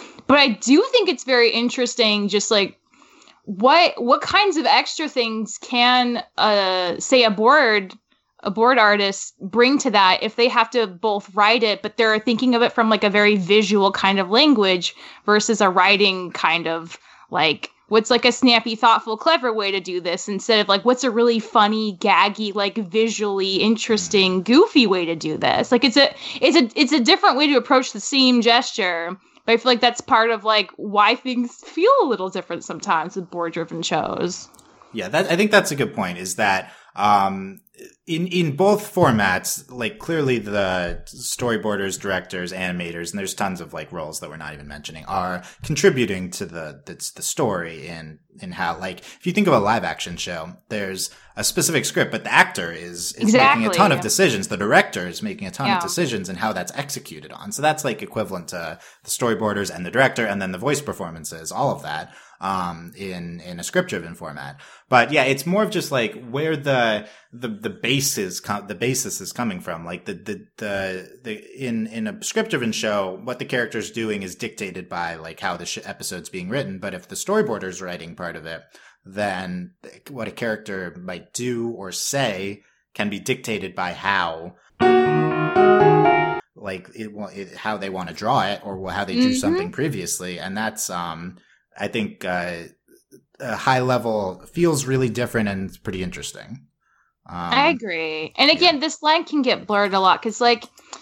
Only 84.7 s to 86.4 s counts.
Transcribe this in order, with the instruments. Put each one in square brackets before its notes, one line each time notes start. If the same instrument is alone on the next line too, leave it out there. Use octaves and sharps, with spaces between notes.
[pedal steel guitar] A#3 [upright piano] F#4
[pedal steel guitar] D#3
F4
[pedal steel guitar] G#3 [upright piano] F#4
[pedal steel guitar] D#3 [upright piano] G#4
[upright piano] F4 [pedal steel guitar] A#4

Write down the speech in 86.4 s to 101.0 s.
like it, it how they want to draw it or how they drew mm-hmm. something previously and that's um i think uh a high level feels really different and it's pretty interesting. Um, I agree. And again, yeah. this line can get blurred a lot because, like,